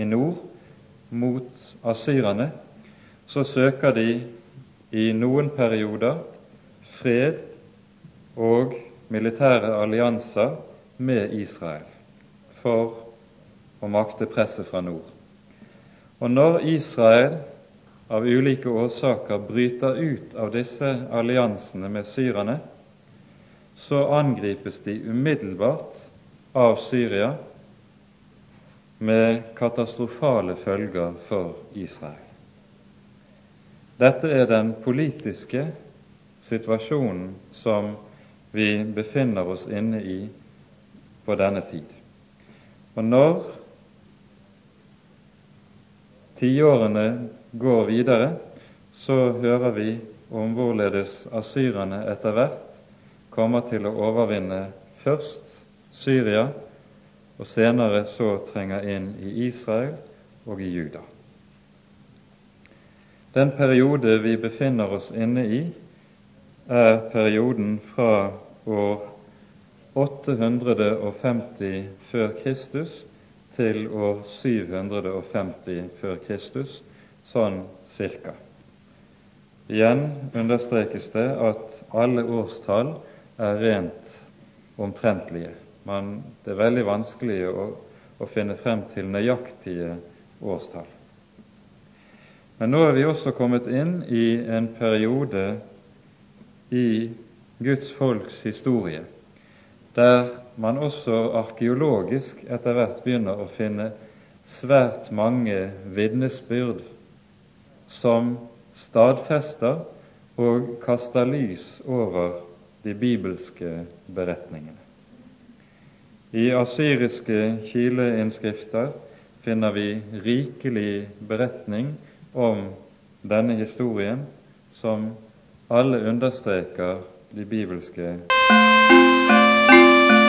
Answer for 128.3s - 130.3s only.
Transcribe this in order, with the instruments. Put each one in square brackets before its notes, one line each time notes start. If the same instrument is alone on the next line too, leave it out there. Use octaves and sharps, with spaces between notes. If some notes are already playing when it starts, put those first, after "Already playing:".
Already playing: [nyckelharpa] C5
[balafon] A3
C4 F4
[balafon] A3 [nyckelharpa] D5
[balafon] C4 F4
A3